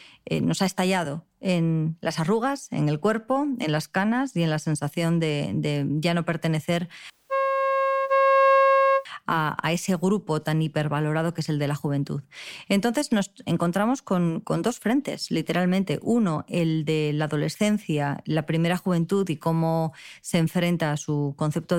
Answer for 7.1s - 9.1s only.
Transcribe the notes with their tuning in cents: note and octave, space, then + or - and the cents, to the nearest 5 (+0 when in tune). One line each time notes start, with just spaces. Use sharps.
C#5 -45
C#5 -40